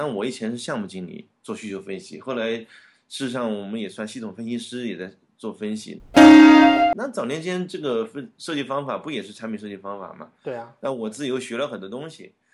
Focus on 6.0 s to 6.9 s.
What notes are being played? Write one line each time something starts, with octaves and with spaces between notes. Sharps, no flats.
C#4 D#4 F5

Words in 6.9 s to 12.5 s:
那早年间这个分设计方法不也是产品设计方法吗？对啊，那我自己又学了很多东西，